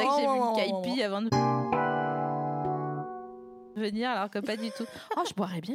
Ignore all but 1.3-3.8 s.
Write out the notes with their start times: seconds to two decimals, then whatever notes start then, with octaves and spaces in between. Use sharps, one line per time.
1.32 C3 A#3 D4 G4 G#5 C6
1.72 D3 E4 B4 F#5 G5
2.65 F#4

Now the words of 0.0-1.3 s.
vrai que j'ai bu une caipi avant de